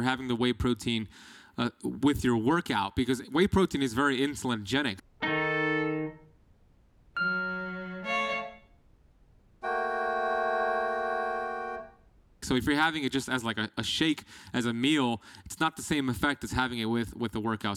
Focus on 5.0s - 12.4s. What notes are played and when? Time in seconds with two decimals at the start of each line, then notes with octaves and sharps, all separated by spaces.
5.23 D#3 D#4 A4
7.17 F#3 F6
8.05 A3 C#5 F5
9.63 A3 A#3 F#4 G5